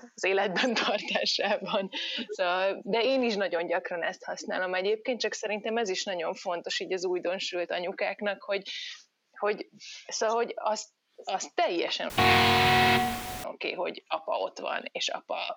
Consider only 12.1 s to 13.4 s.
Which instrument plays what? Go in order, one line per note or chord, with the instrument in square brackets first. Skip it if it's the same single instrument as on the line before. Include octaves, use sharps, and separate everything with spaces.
[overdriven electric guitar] A#3 F#4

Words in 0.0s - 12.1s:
az életben tartásában. Szóval, de én is nagyon gyakran ezt használom egyébként, csak szerintem ez is nagyon fontos így az újdonsült anyukáknak, hogy, hogy, szóval, hogy azt az teljesen